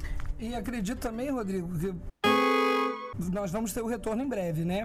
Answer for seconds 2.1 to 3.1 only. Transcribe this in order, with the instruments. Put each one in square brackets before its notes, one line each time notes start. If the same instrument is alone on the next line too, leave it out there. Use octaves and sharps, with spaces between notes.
[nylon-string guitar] A3 C4 [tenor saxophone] G#4 [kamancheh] B4 C#6